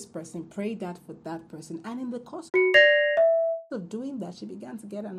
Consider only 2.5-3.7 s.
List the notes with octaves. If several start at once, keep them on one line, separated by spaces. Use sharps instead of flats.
F#4 C#7
D5 G#6 A#6 C7 F7
E5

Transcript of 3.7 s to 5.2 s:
of doing that, she began to get an